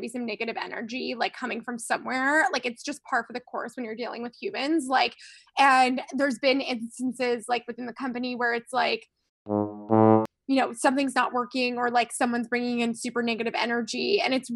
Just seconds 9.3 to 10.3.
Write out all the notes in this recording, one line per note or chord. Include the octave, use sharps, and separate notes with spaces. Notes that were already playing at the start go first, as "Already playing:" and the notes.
G#2
A2